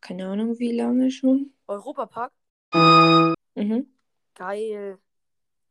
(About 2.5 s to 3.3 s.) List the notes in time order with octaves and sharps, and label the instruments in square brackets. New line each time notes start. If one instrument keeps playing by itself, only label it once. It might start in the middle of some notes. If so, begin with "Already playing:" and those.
[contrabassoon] E3 [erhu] D#6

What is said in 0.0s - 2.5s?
keine Ahnung wie lange schon. Europapark?